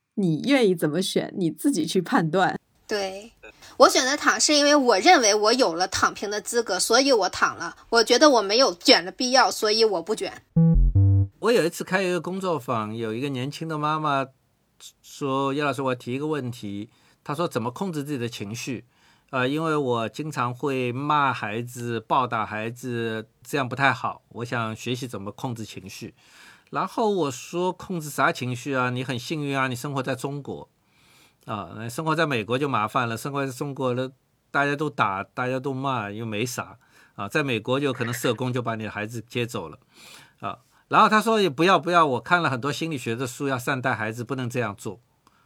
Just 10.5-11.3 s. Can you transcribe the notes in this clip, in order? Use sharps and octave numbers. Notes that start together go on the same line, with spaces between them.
E3
F1
G2